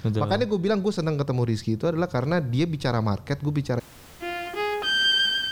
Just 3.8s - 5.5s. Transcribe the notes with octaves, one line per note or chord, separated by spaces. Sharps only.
F4
G#4
G6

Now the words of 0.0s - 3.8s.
Betul. Makanya gue bilang gue senang ketemu Rizky itu adalah karena dia bicara market, gue bicara